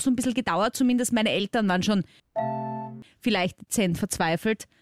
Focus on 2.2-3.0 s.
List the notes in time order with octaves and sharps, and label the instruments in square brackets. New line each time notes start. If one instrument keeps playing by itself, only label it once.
[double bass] C3 A3 [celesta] E5 F5 [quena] A5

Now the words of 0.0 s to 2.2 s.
so ein bisschen gedauert, zumindest meine Eltern waren schon